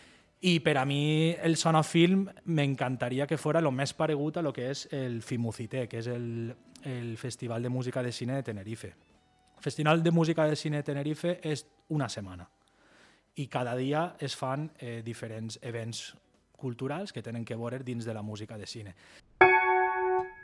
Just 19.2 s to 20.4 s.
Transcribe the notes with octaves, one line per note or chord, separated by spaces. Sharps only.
F#4 A5 G#6 C#7 D#7